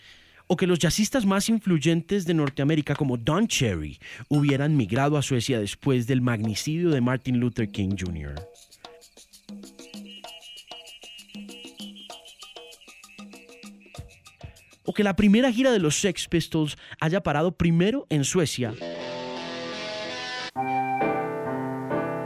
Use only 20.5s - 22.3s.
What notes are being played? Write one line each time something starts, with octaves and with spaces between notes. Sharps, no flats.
C3 G5
E3 A3 D4
C3
E3 A3 D4